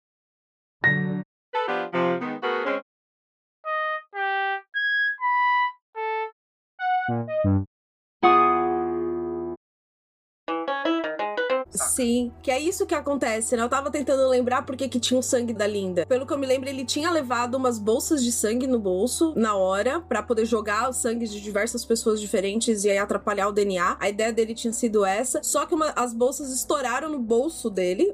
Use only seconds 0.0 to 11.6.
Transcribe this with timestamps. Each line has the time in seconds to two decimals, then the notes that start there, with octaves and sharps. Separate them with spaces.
0.84 D3 F#3 A#6
1.54 A4 B4
1.68 F3 B3 D4 F4 G4
1.93 C3 F3
2.21 D#3 G#3 B3
2.43 A3 B3 F#4 G#4 A#4 B4
2.65 G#3 C4 C#4
3.66 D#5
4.15 G4
4.76 G#6
5.21 B5
5.96 A4
6.79 F#5
7.08 A#2
7.27 D#5
7.44 G2
8.22 E2 F4 G#4 F#5 C#6 D#6
10.48 E3
10.68 C#4
10.85 E4
11.04 D#3
11.19 G#3
11.37 B4
11.50 C4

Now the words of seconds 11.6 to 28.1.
Sim, que é isso que acontece, né? Eu tava tentando lembrar porque que tinha o sangue da Linda. Pelo que eu me lembro, ele tinha levado umas bolsas de sangue no bolso na hora para poder jogar o sangue de diversas pessoas diferentes e aí atrapalhar o DNA. A ideia dele tinha sido essa, só que uma, as bolsas estouraram no bolso dele,